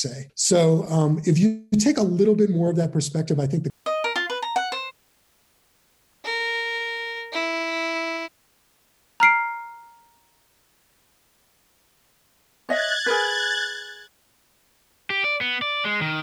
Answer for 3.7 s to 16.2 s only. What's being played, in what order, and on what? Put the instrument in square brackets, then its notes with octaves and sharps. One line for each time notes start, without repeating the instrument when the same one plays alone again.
[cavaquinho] D#5
A#4
F4
B4
A#5
F#5
C5
[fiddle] A#4
E4
[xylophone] A#5 F6 C7 D7
[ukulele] C#5 D#5 E5 [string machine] F#6 G#6 A6
[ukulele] G#4 A#4 B4
[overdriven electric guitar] G4
D5
B3
D5
G#3
D#3